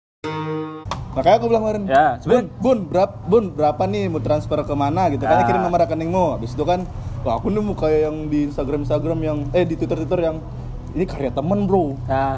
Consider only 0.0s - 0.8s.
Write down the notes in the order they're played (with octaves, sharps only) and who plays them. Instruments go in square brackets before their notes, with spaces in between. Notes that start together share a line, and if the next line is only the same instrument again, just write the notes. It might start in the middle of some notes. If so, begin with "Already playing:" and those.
[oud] D#3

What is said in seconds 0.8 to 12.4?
makanya aku bilang kemarin Ya, bun bun berapa bun berapa nih mau transfer ke mana gitu kan Ah. kirim nomor rekeningmu habis itu kan wah aku nemu kayak yang di Instagram Instagram yang eh di Twitter Twitter yang ini karya temen bro Ah.